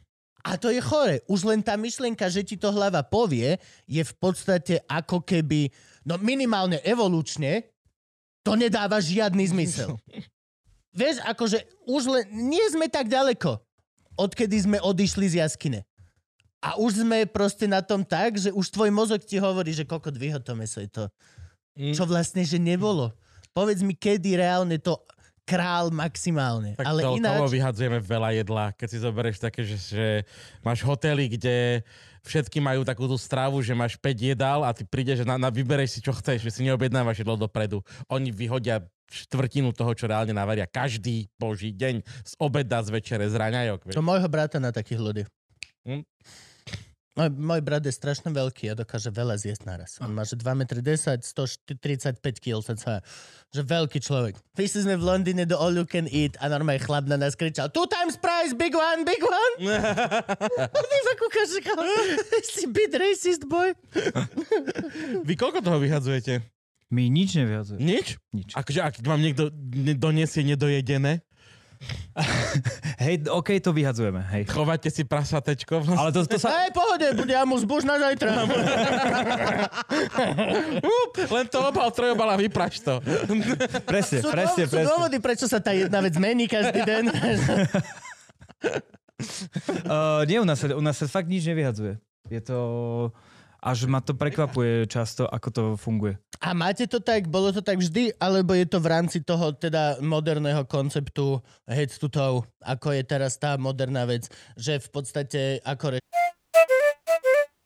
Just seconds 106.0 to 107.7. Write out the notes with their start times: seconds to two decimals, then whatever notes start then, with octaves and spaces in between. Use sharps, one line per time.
106.14 F5
106.54 E5
106.69 C5
106.80 D5
107.08 E5
107.24 C5
107.34 D5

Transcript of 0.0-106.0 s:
A to je chore. Už len tá myšlienka, že ti to hlava povie, je v podstate ako keby, no minimálne evolučne, to nedáva žiadny zmysel. Vieš, akože už len, nie sme tak ďaleko, odkedy sme odišli z jaskyne. A už sme proste na tom tak, že už tvoj mozog ti hovorí, že koľko dvího to meso je to. Mm. Čo vlastne, že nebolo. Povedz mi, kedy reálne to král maximálne. Tak Ale to, ináč... vyhadzujeme veľa jedla. Keď si zoberieš také, že, že máš hotely, kde všetky majú takú tú stravu, že máš 5 jedál a ty prídeš na, na vybereš si, čo chceš, že si neobjednávaš jedlo dopredu. Oni vyhodia štvrtinu toho, čo reálne navaria každý boží deň z obeda, z večere, z raňajok. vieš. To môjho brata na takých ľudí. Hm? Môj, môj brat je strašne veľký a dokáže veľa zjesť naraz. On má že 2 m 10, 135 kg cca. Že veľký človek. Vyšli sme v Londýne do All You Can Eat a normálne chlap na nás kričal Two times price, big one, big one! A ty sa kúkaš, že si bit racist, boy. Vy koľko toho vyhadzujete? My nič neviazujeme. Nič? Nič. Akože ak vám niekto ne- donesie nedojedené, Hej, OK, to vyhadzujeme, hej. chovate si prasatečko. Vlastne. Ale to, to sa... Hej, pohode, bude ja mu zbuž na zajtra. Up, len to obal, trojobal a vypraš to. Presne, Sú, presne, sú presne. dôvody, prečo sa tá jedna vec mení každý deň. Uh, nie, u nás, u nás sa fakt nič nevyhadzuje. Je to... a že ma to prekvapuje často, ako to funguje. A máte to tak, bolo to tak vždy, alebo je to v rámci toho teda moderného konceptu head to toe, ako je teraz tá moderná vec, že v podstate ako